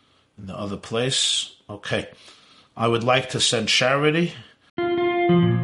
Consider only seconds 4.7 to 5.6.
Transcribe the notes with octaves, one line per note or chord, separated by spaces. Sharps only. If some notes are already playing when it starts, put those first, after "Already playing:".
F4
F4
F3
A#2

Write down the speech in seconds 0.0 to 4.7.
in the other place. Okay. I would like to send charity.